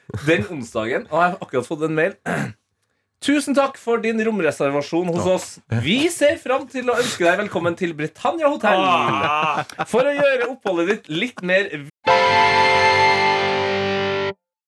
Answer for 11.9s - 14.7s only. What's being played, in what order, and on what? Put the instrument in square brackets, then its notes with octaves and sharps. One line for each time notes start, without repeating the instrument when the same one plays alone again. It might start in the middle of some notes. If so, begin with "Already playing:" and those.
[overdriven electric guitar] G3 A4 [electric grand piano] C5 F5 B5 [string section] A5 C7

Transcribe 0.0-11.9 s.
den onsdagen Og jeg har akkurat fått en mail. Tusen takk for din romreservasjon hos oss. Vi ser fram til å ønske deg velkommen til Britannia hotell. For å gjøre oppholdet ditt litt mer